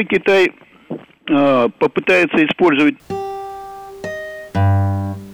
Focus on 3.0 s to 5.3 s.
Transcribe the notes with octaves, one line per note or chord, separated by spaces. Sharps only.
G4
D#5
G2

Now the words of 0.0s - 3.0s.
Китай э, попытается использовать